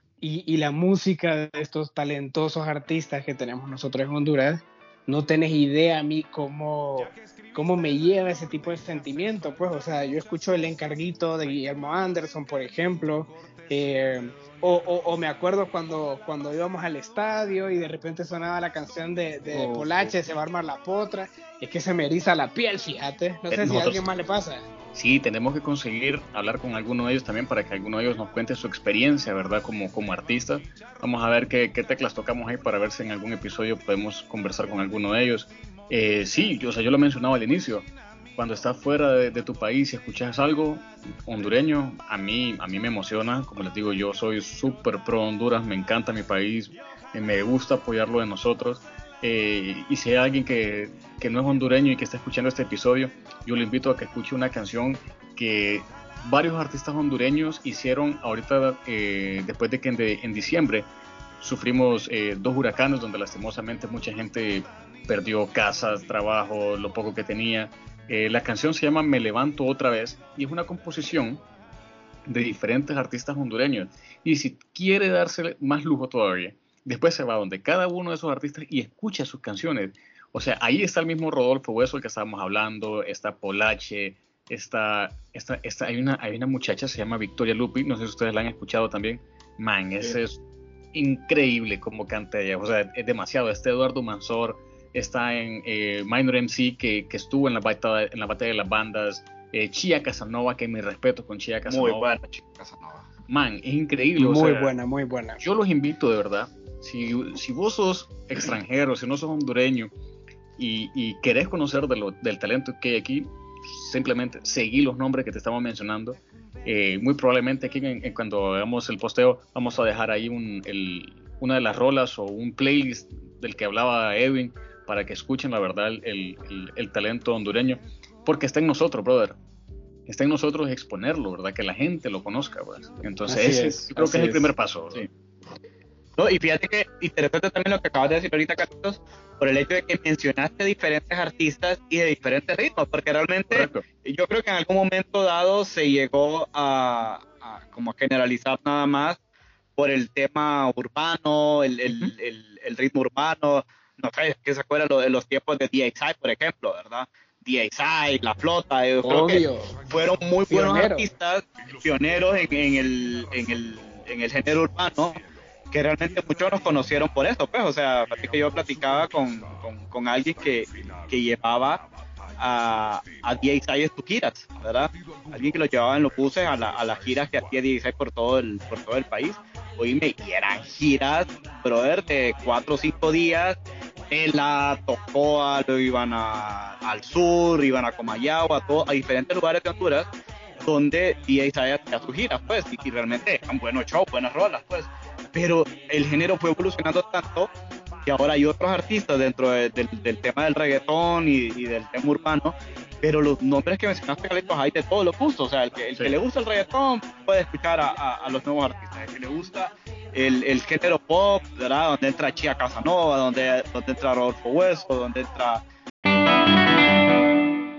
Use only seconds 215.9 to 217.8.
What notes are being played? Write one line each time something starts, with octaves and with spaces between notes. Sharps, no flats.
G2 D4
E3 B3 E4
G2 E4
F#4
E3 B3 E4
D4
G2
E3 B3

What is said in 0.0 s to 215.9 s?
y, la música de estos talentosos artistas que tenemos nosotros en Honduras, no tenés idea a mí cómo, cómo me lleva ese tipo de sentimiento. Pues, o sea, yo escucho el encarguito de Guillermo Anderson, por ejemplo, eh, o, o, me acuerdo cuando, cuando íbamos al estadio y de repente sonaba la canción de, de oh, Polache, se va a armar la potra, es que se me eriza la piel, fíjate. No sé si a alguien más le pasa. Sí, tenemos que conseguir hablar con alguno de ellos también para que alguno de ellos nos cuente su experiencia, ¿verdad? Como, como artista. Vamos a ver qué, teclas tocamos ahí para ver si en algún episodio podemos conversar con alguno de ellos. Eh, sí, yo, o sea, yo lo mencionaba al inicio. Cuando estás fuera de, tu país y escuchas algo hondureño, a mí, a mí me emociona. Como les digo, yo soy súper pro Honduras, me encanta mi país, me gusta apoyarlo de nosotros. Eh, y si hay alguien que, que, no es hondureño y que está escuchando este episodio, yo le invito a que escuche una canción que varios artistas hondureños hicieron ahorita, eh, después de que en, diciembre sufrimos eh, dos huracanes donde lastimosamente mucha gente perdió casas, trabajo, lo poco que tenía. la canción se llama Me levanto otra vez y es una composición de diferentes artistas hondureños. Y si quiere darse más lujo todavía, Después se va donde cada uno de esos artistas y escucha sus canciones. O sea, ahí está el mismo Rodolfo Hueso el que estábamos hablando, está Polache, está, está, está, hay, una, hay una muchacha, se llama Victoria Lupi, no sé si ustedes la han escuchado también. Man, ese es increíble como canta ella, o sea, es demasiado. Este Eduardo Mansor está en eh, Minor MC, que, que, estuvo en la, batalla, en la batalla de las bandas. Eh, Chia Casanova, que mi respeto con Chia Casanova. Muy buena, Chia Casanova. Man, es increíble. Muy buena, muy buena. Yo los invito de verdad. Si, si vos sos extranjero, si no sos hondureño y, y querés conocer de lo, del talento que hay aquí, simplemente seguí los nombres que te estamos mencionando. Eh, muy probablemente aquí en, cuando hagamos el posteo vamos a dejar ahí un, el, una de las rolas o un playlist del que hablaba Edwin para que escuchen la verdad el, el, el talento hondureño, porque está en nosotros, brother está en nosotros exponerlo, ¿verdad? Que la gente lo conozca, pues. Entonces, ese, creo que es el primer paso. Sí. No, y fíjate que interesante también lo que acabas de decir ahorita, Carlos, por el hecho de que mencionaste diferentes artistas y de diferentes ritmos, porque realmente yo creo que en algún momento dado se llegó a, como generalizar nada más por el tema urbano, el, el, el, ritmo urbano, no sé, que se acuerdan de los tiempos de DXI, por ejemplo, ¿verdad? DXI, La Flota, fueron muy buenos artistas, pioneros en, el, en, el, en el género urbano, que realmente muchos nos conocieron por eso, pues, o sea, que yo platicaba con, con, alguien que, que, llevaba a, a DXI en sus giras, ¿verdad? Alguien que lo llevaba en los buses a, a las giras que hacía DXI por todo el, por todo el país. Oíme, y eran giras, brother, de cuatro o cinco días, en la Tocoa, lo iban a, al sur, iban a Comayagua, a, todo, a diferentes lugares de Honduras, donde DXI hacía sus giras, pues, y, y realmente eran buenos shows, buenas rolas, pues pero el género fue evolucionando tanto que ahora hay otros artistas dentro del tema del reggaetón y, del tema urbano, pero los nombres que mencionaste, Carlitos, hay de todos los gustos. O sea, el que, el que le gusta el reggaetón puede escuchar a, a, los nuevos artistas. El que le gusta el, el género pop, ¿verdad? Donde entra Chia Casanova, donde, donde entra Rodolfo Hueso, donde entra.